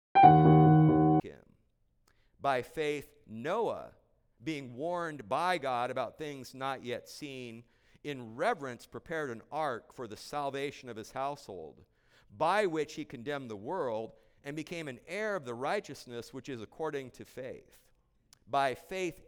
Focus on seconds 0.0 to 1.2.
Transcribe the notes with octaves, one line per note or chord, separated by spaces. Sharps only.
G5
D#2 F#5
D#2
D#2
D#2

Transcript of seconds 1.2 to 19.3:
him. By faith, Noah, being warned by God about things not yet seen, in reverence prepared an ark for the salvation of his household by which he condemned the world and became an heir of the righteousness which is according to faith. By faith,